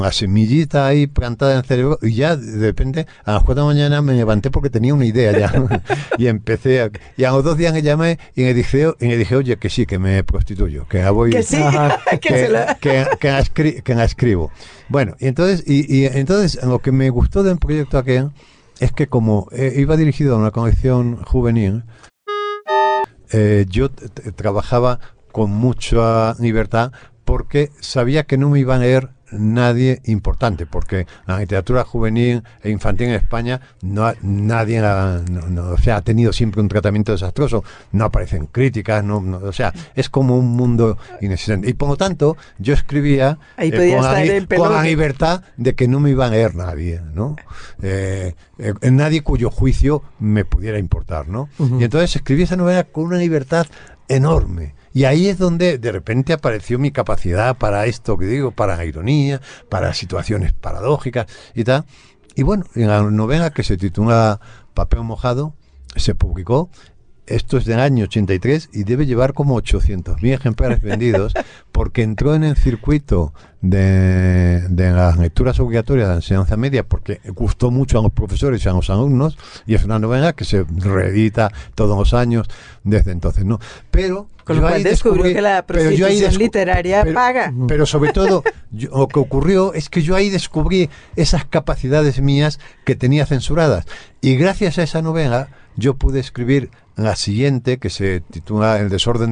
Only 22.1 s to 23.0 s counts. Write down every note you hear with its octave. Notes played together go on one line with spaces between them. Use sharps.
G#4
G4 D#5 A5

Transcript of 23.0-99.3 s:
eh, yo trabajaba con mucha libertad porque sabía que no me iban a leer nadie importante, porque la literatura juvenil e infantil en España no nadie ha, ha tenido siempre un tratamiento desastroso, no aparecen críticas, no, o sea, es como un mundo inexistente. Y por lo tanto, yo escribía eh, con, la, libertad de que no me iba a leer nadie, ¿no? Eh, eh, nadie cuyo juicio me pudiera importar, ¿no? Y entonces escribí esa novela con una libertad enorme y ahí es donde de repente apareció mi capacidad para esto que digo, para ironía, para situaciones paradójicas y tal. Y bueno, en la novela que se titula Papel mojado, se publicó esto es del año 83 y debe llevar como 800.000 ejemplares vendidos porque entró en el circuito de, las lecturas obligatorias de enseñanza media porque gustó mucho a los profesores y a los alumnos y es una novela que se reedita todos los años desde entonces, ¿no? Pero con lo cual descubrió que la prostitución literaria paga. Pero sobre todo, lo que ocurrió es que yo ahí descubrí esas capacidades mías que tenía censuradas. Y gracias a esa novela, yo pude escribir la siguiente, que se titula El desorden